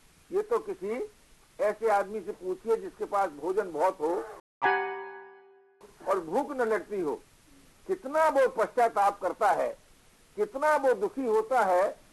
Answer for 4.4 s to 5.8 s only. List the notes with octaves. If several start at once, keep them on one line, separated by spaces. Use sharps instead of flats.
G4 F#5 G#5 A#5 B5 D6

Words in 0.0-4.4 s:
ये तो किसी ऐसे आदमी से पूछिए जिसके पास भोजन बहुत हो